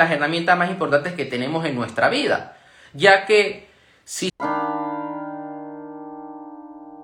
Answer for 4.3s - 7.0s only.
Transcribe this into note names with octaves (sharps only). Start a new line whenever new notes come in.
D#3 D4 F5 B5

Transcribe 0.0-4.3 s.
las herramientas más importantes que tenemos en nuestra vida, ya que si